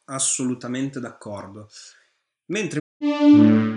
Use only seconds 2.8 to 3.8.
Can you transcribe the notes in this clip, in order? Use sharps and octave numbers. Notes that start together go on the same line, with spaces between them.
D4
A2